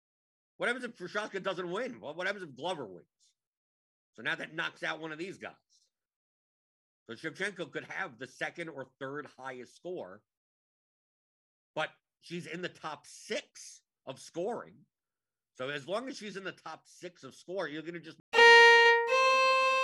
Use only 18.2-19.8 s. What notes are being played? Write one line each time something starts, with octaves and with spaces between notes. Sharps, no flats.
A#4
C5